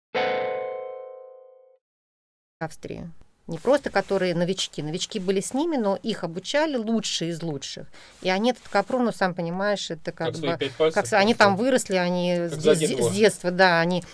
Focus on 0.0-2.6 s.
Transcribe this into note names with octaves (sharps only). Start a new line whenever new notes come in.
A4 B4 C5 D#5 F#5